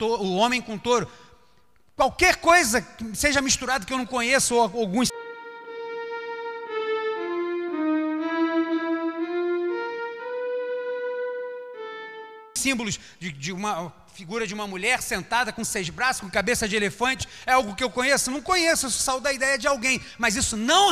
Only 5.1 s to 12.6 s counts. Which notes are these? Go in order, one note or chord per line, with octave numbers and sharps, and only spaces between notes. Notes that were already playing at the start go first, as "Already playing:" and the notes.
Already playing: A#4
A#4
A4
F4
D#4
E4
E4
F4
A#4
B4
A4